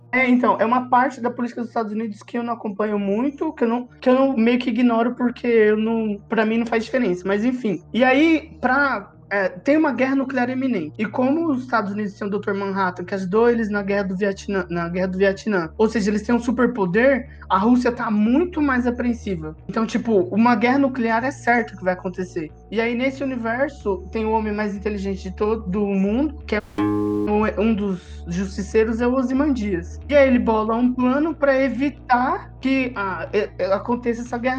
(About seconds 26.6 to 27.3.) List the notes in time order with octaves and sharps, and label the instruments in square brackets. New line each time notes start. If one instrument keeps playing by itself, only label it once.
[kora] G#2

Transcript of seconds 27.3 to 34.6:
um, dos justiceiros, é o Ozymandias. E aí ele bola um plano para evitar que ah, é- é- aconteça essa guerra